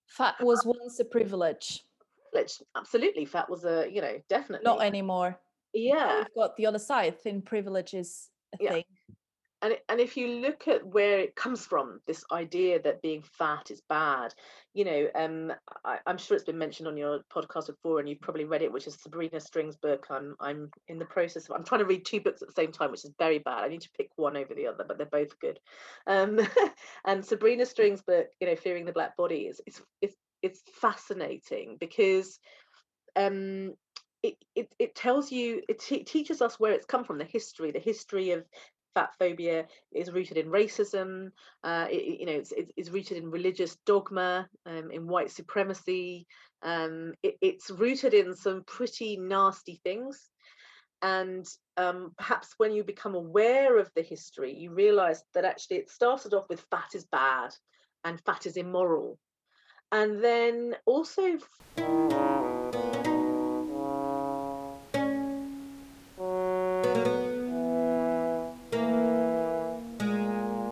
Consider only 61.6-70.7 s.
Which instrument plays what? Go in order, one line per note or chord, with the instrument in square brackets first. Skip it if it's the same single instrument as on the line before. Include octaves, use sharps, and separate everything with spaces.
[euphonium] D#3 [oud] E4
[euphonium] C#3 [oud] D#4
[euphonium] B2
[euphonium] A#2 [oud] B3
[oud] C#4
[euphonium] B2 [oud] D#4
[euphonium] C#3
[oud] C#4
[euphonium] F#3
[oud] B3
A#3
B3
[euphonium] E3
[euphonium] E3 [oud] A#3
[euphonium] A#2 [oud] G#3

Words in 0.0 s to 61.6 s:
Fat was once a privilege. Privilege, absolutely. Fat was a, you know, definitely not anymore. Yeah, we've got the other side. Thin privilege is a yeah. thing and and if you look at where it comes from this idea that being fat is bad you know um I, am sure it's been mentioned on your podcast before and you've probably read it which is sabrina strings book i'm i'm in the process of i'm trying to read two books at the same time which is very bad. I need to pick one over the other but they're both good. Um and sabrina strings book you know fearing the black body is it's it's, it's fascinating because um it, it, it tells you it teaches us where it's come from the history the history of fat phobia is rooted in racism. Uh, it, you know, it's, it's, rooted in religious dogma, um, in white supremacy. Um, it, it's rooted in some pretty nasty things. And um, perhaps when you become aware of the history, you realize that actually it started off with fat is bad and fat is immoral. And then also,